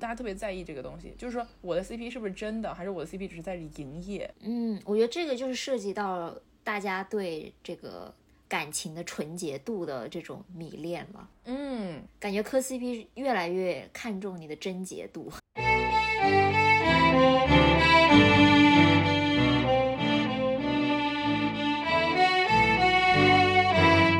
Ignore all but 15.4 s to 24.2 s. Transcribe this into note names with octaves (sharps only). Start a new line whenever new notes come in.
B1 B2 A4
A4
G1 G2 D3 G4
A4
D2 C3 E3 E4
C4
D2 C3 E3 D4
E4
A1 G2 D3 D4
G1 G2 E3
D4
C2 B2
C4
B1 A2 E3 D4
C4
C2 B2 D4
A1 A2 E3
D4
E2 D3 E4
F#4
B1 A2 E3 A4
F#4
G1 G2 D3
G1 F#2 E3 E4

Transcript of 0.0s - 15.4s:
大家特别在意这个东西，就是说我的 CP 是不是真的，还是我的 CP 只是在营业？嗯，我觉得这个就是涉及到大家对这个感情的纯洁度的这种迷恋了。嗯，感觉磕 CP 越来越看重你的贞洁度。